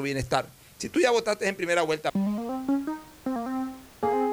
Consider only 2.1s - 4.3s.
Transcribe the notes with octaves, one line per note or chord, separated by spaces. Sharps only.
G3
G#3
A#3
C4
C#4
D#4
C4
A#3
C4
A#3 G#4
C4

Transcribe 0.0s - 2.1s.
bienestar. Si tú ya votaste en primera vuelta,